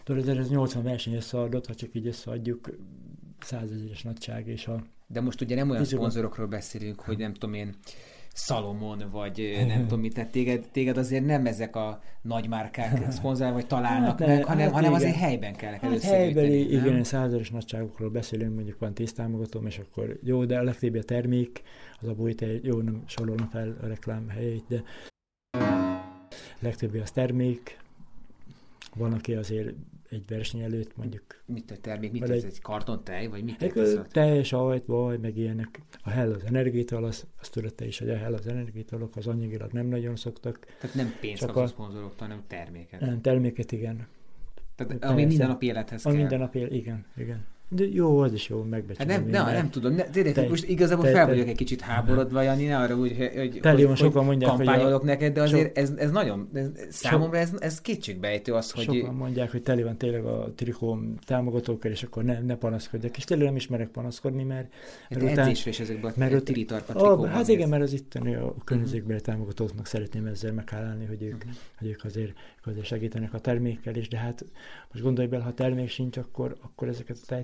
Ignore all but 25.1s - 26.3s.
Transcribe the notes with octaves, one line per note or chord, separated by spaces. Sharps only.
B2
G#2
F#2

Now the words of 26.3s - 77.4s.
legtöbbi az termék, van, aki azért egy verseny előtt mondjuk... Mit a termék? Mit ez? Egy, kartontej? Vagy mit egy tej, sajt, vaj, meg ilyenek. A hell az energiától, az, az tudod is, hogy a hell az energiától, az anyagilag nem nagyon szoktak. Tehát nem pénzt kapsz a szponzoroktól, hanem terméket. Nem, terméket, igen. Tehát ami minden nap élethez kell. A minden nap élet, igen, igen. De jó, az is jó, megbecsülöm. Hát nem, ne, nem tudom, ne, tényleg, te, most igazából te, fel vagyok te, egy kicsit háborodva, Jani, ne arra úgy, hogy, hogy, hogy sokan mondják, kampányolok hogy a, neked, de azért so, ez, ez nagyon, ez, számomra ez, ez kétségbejtő az, hogy... Sokan mondják, hogy teli van tényleg a trikóm támogatókkal, és akkor ne, ne panaszkodjak. És tényleg nem ismerek panaszkodni, mert... mert hát edzésre is ezekben mert a tiritarka trikóban. Hát igen, mert az itt a környezékbeli uh-huh. támogatóknak szeretném ezzel megállni, hogy ők, uh-huh. hogy ők azért, azért segítenek a termékkel is, de hát most gondolj bele, ha termék sincs, akkor, akkor ezeket a